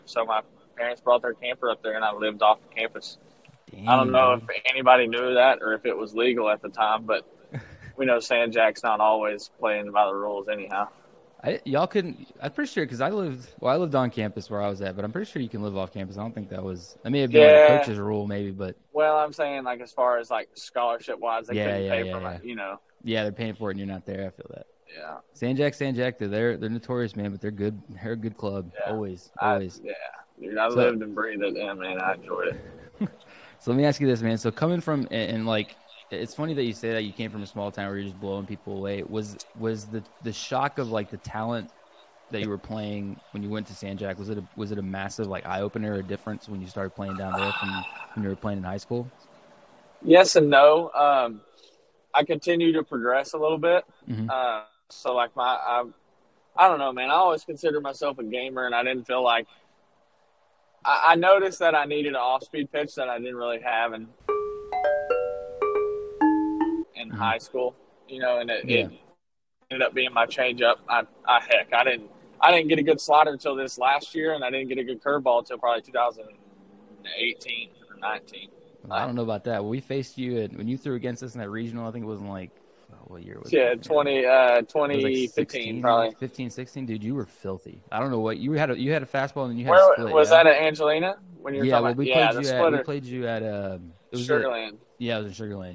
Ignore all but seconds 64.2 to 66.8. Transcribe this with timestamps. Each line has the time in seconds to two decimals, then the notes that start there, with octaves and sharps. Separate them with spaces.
64.29 G#4
64.72 F#5
64.84 D5
65.10 B4
65.62 G#4
65.75 G#4
66.21 D#4
66.61 E4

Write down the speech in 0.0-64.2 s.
So my parents brought their camper up there, and I lived off the campus. I don't know if anybody knew that or if it was legal at the time, but we know San Jac's not always playing by the rules anyhow. I, y'all couldn't. I'm pretty sure because I lived. Well, I lived on campus where I was at, but I'm pretty sure you can live off campus. I don't think that was. That may have been like a coach's rule, maybe, but Well, I'm saying like as far as like scholarship wise, they Yeah, couldn't yeah, pay yeah, for my, you know, yeah, they're paying for it, and you're not there. I feel that. yeah. San Jac, San Jac, they're they're, they're notorious, man, but they're good. They're a good club, Yeah. always, I, always. yeah, dude, I So- lived and breathed it, man, I enjoyed it. So let me ask you this, man. So coming from and, and like, it's funny that you say that you came from a small town where you're just blowing people away. Was was the the shock of like the talent that you were playing when you went to San Jac? Was it a, was it a massive like eye opener or difference when you started playing down there from when you were playing in high school? Yes and no. Um, I continue to progress a little bit. Mhm. Uh, so like my, I, I don't know, man. I always considered myself a gamer, and I didn't feel like. I, I noticed that I needed an off-speed pitch that I didn't really have in